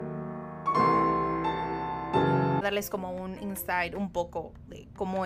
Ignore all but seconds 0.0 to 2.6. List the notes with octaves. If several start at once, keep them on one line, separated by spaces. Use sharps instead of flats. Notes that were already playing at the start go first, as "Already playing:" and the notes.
Already playing: D#2 D#3 F#3 A3
C#6
C2 C3 E3 A3 C6
A5
F#2 C#3 E3 A5